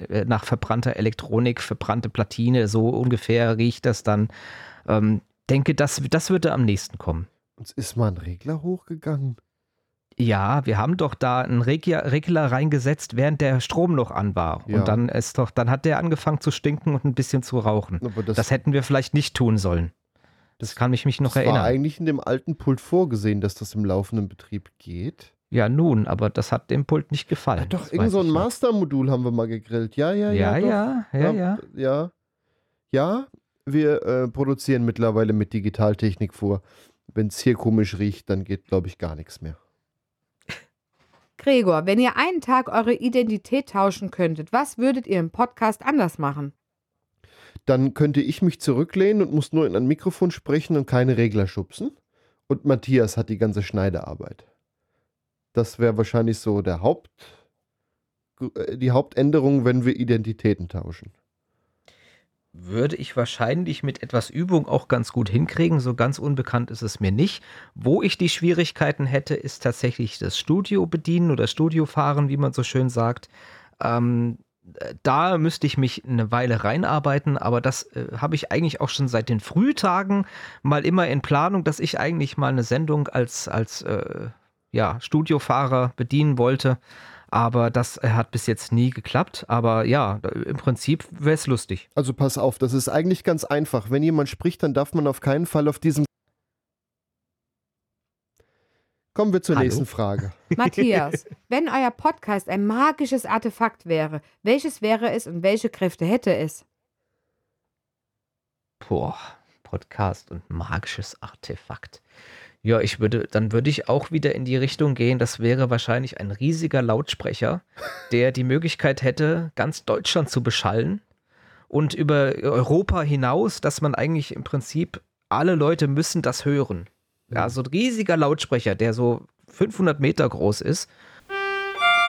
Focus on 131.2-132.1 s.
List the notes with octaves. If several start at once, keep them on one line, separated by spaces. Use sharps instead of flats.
G4
F5 D6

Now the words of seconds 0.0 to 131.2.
äh, nach verbrannter Elektronik, verbrannte Platine, so ungefähr riecht das dann. Ähm, denke, das, das würde am nächsten kommen. Uns ist mal ein Regler hochgegangen. Ja, wir haben doch da einen Regler, reingesetzt, während der Strom noch an war. Ja. Und dann ist doch, dann hat der angefangen zu stinken und ein bisschen zu rauchen. Aber das, Das hätten wir vielleicht nicht tun sollen. Das kann ich mich noch das war erinnern. eigentlich in dem alten Pult vorgesehen, dass das im laufenden Betrieb geht. Ja, nun, aber das hat dem Pult nicht gefallen. Ja, doch, Das irgend so ein. Master-Modul haben wir mal gegrillt. Ja, ja, ja. Ja, ja, ja, ja. Ja, ja wir äh, produzieren mittlerweile mit Digitaltechnik vor. Wenn es hier komisch riecht, dann geht, glaube ich, gar nichts mehr. Gregor, wenn ihr einen Tag eure Identität tauschen könntet, was würdet ihr im Podcast anders machen? Dann könnte ich mich zurücklehnen und muss nur in ein Mikrofon sprechen und keine Regler schubsen. Und Matthias hat die ganze Schneidearbeit. Das wäre wahrscheinlich so der Haupt, äh, die Hauptänderung, wenn wir Identitäten tauschen. Würde ich wahrscheinlich mit etwas Übung auch ganz gut hinkriegen. So ganz unbekannt ist es mir nicht. Wo ich die Schwierigkeiten hätte, ist tatsächlich das Studio bedienen oder Studio fahren, wie man so schön sagt. Ähm, da müsste ich mich eine Weile reinarbeiten, aber das äh, habe ich eigentlich auch schon seit den Frühtagen mal immer in Planung, dass ich eigentlich mal eine Sendung als, als äh, ja, Studiofahrer bedienen wollte. Aber das äh, hat bis jetzt nie geklappt. Aber ja, im Prinzip wäre es lustig. Also pass auf, das ist eigentlich ganz einfach. Wenn jemand spricht, dann darf man auf keinen Fall auf diesem. Kommen wir zur Hallo? nächsten Frage. Matthias, wenn euer Podcast ein magisches Artefakt wäre, welches wäre es und welche Kräfte hätte es? Boah, Podcast und magisches Artefakt. Ja, ich würde, dann würde ich auch wieder in die Richtung gehen. Das wäre wahrscheinlich ein riesiger Lautsprecher, der die Möglichkeit hätte, ganz Deutschland zu beschallen und über Europa hinaus, dass man eigentlich im Prinzip alle Leute müssen das hören. Ja, so ein riesiger Lautsprecher, der so 500 Meter groß ist.